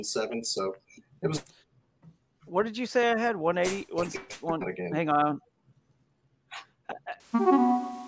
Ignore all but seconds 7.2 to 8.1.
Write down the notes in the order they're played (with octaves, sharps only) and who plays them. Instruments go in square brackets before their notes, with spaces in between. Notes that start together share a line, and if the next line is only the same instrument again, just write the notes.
[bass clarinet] A#3
G4
F#4
C#4
B3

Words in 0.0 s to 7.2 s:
seventh. So it was What did you say I had? 180? One, one, hang on.